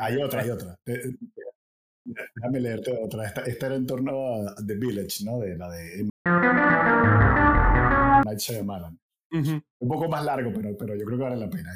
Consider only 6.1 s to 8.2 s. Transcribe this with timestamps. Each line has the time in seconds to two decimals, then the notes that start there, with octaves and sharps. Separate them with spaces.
6.26 F3
6.43 B3
6.57 D4
6.70 E3
6.86 A#3
7.04 G#2
7.21 C2
7.36 D4
7.55 E1
7.75 B2
7.91 C#4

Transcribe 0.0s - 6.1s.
Hay otra, hay otra. Déjame leerte otra. Esta, esta, era en torno a The Village, ¿no? De la de M.